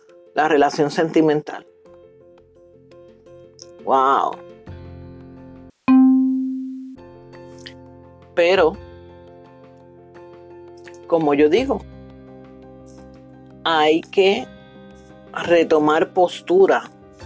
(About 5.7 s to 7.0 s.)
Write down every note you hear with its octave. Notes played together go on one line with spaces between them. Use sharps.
C4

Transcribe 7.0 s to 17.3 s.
Pero como yo digo, hay que retomar postura